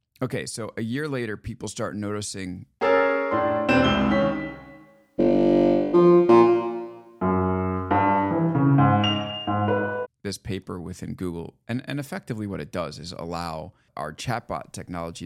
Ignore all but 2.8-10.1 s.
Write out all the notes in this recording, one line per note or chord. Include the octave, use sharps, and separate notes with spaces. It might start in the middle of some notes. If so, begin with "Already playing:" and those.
C#4 G#4 A#4 C#5 E6 A6
A2 D4 C6
E1 C4 D4 B4 E7
C2 G#3 G7
D#3 C#4 B6
G1
F3
A#2
F#2
G2
E3
C#3
G#2
F7
G#2
B4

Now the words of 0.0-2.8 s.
Okay, so a year later, people start noticing